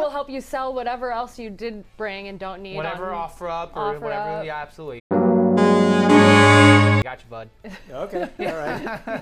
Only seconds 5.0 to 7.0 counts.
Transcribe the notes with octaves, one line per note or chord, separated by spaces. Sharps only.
G2 F#3 A#3
G#3
G#2 G#3 D4 C#5